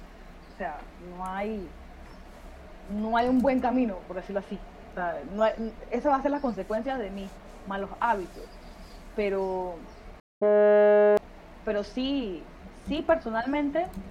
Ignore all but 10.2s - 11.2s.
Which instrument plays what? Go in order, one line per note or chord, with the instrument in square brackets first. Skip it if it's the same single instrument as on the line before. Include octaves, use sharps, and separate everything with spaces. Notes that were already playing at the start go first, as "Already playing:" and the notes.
[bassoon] G#3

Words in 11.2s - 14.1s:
pero sí, sí, personalmente,